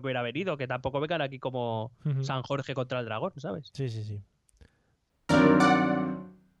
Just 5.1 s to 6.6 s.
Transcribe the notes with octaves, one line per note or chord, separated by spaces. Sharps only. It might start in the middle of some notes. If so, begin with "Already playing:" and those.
G2 D#3 F#3 C4 A#4 D5
D5 F#5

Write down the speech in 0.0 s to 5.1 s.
que hubiera venido, que tampoco vengan aquí como. San Jorge contra el dragón, ¿sabes? Sí, sí, sí.